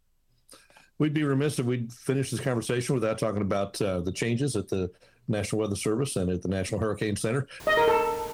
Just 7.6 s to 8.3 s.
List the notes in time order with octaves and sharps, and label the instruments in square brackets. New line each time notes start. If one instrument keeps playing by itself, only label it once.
[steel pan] D#5
A#4
A4